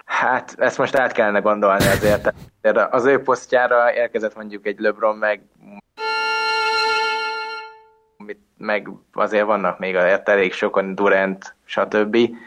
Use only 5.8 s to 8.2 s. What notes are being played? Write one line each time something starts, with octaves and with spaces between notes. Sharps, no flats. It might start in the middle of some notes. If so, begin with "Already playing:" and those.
A4 F6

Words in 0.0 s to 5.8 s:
Hát ezt most át kellene gondolni azért. Az ő posztjára érkezett mondjuk egy LeBron, meg,